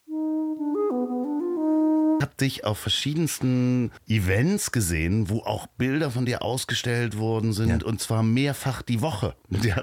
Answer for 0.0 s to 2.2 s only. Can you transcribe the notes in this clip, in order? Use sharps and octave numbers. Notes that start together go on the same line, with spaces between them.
D#4
D4
G#4
B3
B3
D4
F4
D#4